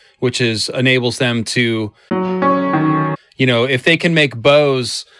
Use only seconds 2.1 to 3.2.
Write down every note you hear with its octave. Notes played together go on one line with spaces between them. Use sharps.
F#3
C#4
D#3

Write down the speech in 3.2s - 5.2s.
you know, if they can make bows